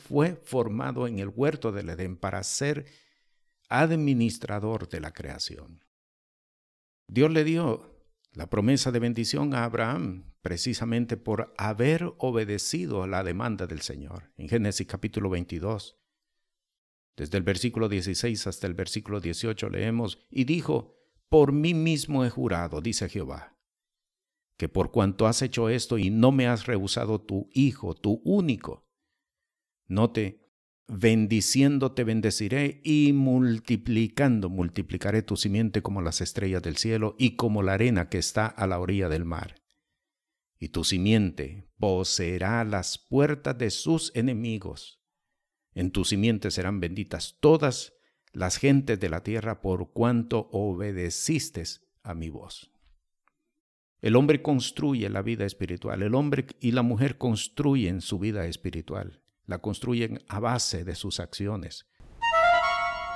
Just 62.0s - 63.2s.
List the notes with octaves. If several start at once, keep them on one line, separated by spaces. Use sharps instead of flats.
A#5
E5
F5
B5
C#6